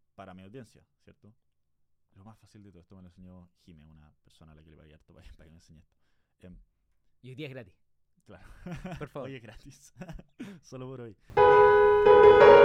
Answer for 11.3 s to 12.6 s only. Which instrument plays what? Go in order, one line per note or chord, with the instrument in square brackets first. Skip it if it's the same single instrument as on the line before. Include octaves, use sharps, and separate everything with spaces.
[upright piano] G#4 B4
G#4 B4
G#4 B4
A#4 C#5